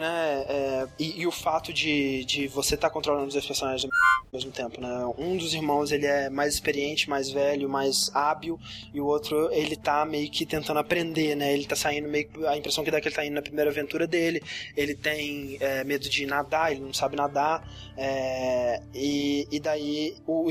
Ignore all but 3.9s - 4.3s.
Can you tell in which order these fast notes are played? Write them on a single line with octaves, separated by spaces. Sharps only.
F6 F#6 D6 C6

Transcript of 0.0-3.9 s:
né? É, e, e, o fato de, de você estar tá controlando os dois personagens ao